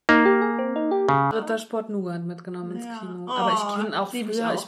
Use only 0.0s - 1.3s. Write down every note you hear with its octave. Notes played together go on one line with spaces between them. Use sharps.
A#3 D#4
G4
G#4
C4
D#4
G4
C#3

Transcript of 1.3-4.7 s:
eine Rittersport Nougat mitgenommen ins Ja. Kino. Oh, Aber ich bin auch früher. ich Ich, auch.